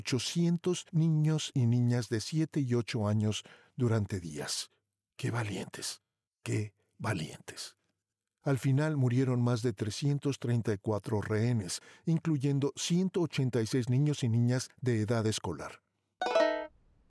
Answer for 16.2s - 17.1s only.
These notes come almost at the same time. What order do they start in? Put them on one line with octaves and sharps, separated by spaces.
F#5 B4 A4 E5 D#4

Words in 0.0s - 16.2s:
800 niños y niñas de 7 y 8 años durante días. ¡Qué valientes! ¡Qué valientes. Al final murieron más de 334 rehenes, incluyendo 186 niños y niñas de edad escolar.